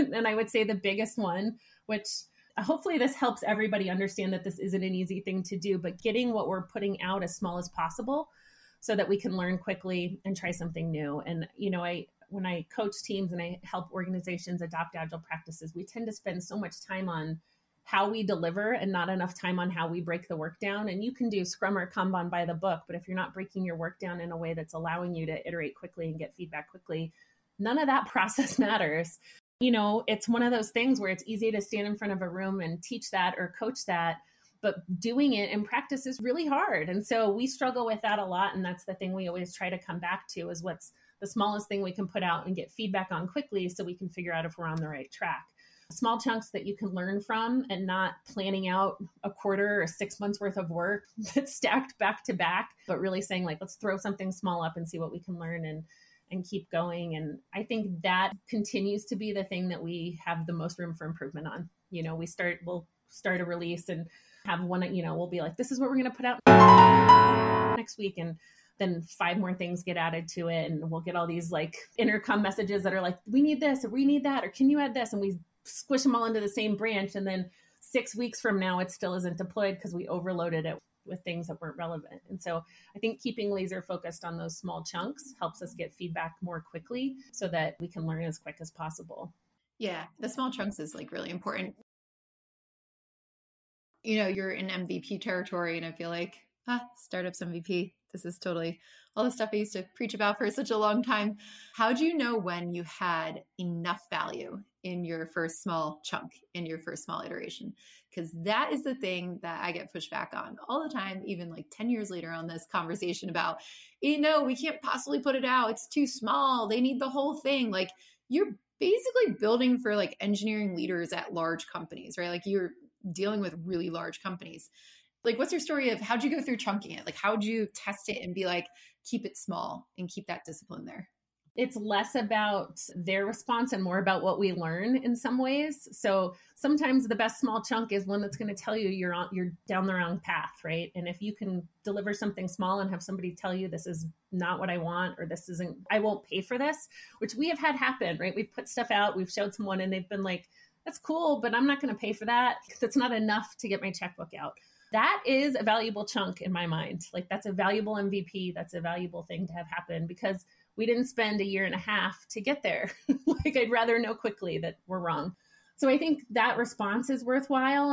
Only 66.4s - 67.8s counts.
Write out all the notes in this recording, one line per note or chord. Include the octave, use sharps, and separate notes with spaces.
A2 F#3 A3 G#5
C6
B5
A#5
B5